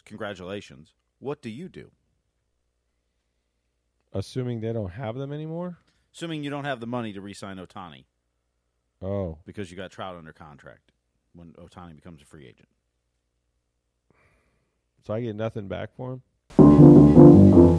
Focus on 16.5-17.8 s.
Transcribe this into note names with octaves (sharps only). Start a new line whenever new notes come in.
D2
D3 F3 B3
D2
D3 F3 B3
G1
F2 E3